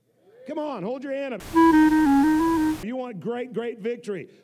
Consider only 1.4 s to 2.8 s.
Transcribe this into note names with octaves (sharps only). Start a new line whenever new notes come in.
E4
D#4
D#4
C#4
D#4
E4
D#4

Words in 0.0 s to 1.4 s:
Come on, hold your hand up.